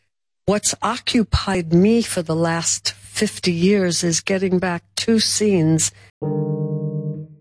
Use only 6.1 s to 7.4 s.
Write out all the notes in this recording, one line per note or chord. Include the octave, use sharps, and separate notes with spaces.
D3 D#3 G3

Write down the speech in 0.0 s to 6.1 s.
what's occupied me for the last 50 years is getting back two scenes